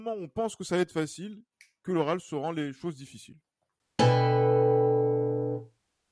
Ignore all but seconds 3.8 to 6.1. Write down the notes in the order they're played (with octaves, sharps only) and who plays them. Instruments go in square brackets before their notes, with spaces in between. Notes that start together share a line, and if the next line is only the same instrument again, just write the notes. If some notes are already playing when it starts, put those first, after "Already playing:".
[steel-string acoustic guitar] B2 D3 A4 B4 G5 G#5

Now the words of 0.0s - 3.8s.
moment où on pense que ça va être facile que l'oral se rend les choses difficiles.